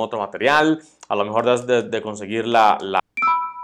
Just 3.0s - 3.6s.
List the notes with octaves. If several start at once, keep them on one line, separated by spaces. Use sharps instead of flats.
D7
E6
B5